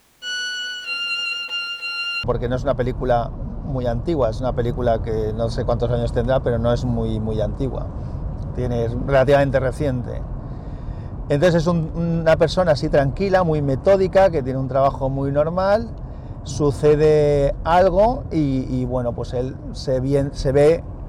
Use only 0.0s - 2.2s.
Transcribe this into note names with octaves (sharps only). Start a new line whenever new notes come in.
F#6
F6
F6
F6